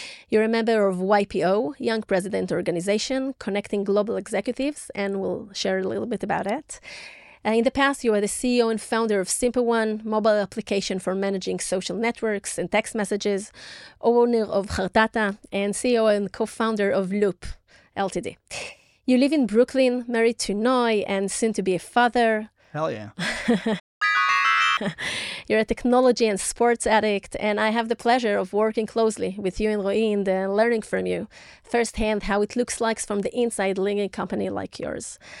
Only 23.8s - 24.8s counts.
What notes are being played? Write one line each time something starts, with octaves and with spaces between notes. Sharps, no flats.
D#6 G#6 A6 B6 D7
C#6 D#6 F#6 B6
C#6 D6 A#6 C7 E7
C#6 E6 F6 G6 C7 E7
F6 G#6 A#6 D7 E7 G7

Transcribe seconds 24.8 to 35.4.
You're a technology and sports addict, and I have the pleasure of working closely with you and Roy and learning from you firsthand how it looks like from the inside leading a company like yours.